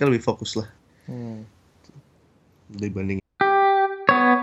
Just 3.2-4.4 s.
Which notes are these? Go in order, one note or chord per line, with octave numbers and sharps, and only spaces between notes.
G4
B3 C#5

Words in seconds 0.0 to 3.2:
lebih fokus lah. Hmm. dibanding